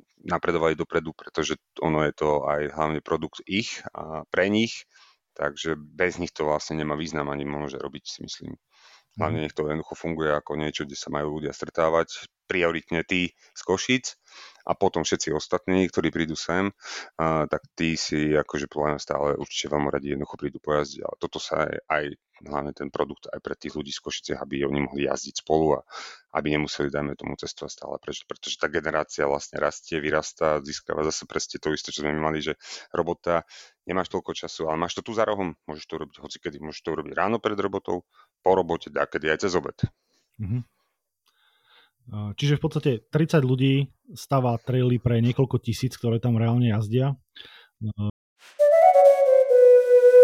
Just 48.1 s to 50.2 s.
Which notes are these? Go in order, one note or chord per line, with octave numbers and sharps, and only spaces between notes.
D5
E5
F#5
C#5
C#5
C5
B4